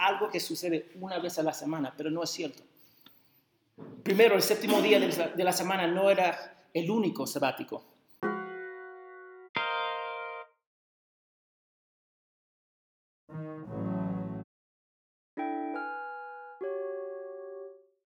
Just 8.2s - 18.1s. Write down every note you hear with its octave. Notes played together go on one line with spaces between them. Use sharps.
F3 G#3 F#4 B4 F5
A#4 C5 D#5 F5
D#3
A1 F#3 A3
D4 E4 A4 E5 G5
B4 G#5 F6
F#4 G4 C#5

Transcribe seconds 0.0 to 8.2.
algo que sucede una vez a la semana, pero no es cierto. Primero, el séptimo día de la- semana no era el único sabático